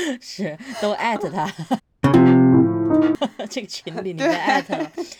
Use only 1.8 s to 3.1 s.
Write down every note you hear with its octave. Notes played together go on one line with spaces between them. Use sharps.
C#3
C3 F3
A2
D#4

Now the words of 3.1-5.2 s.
这个群里你们艾特了。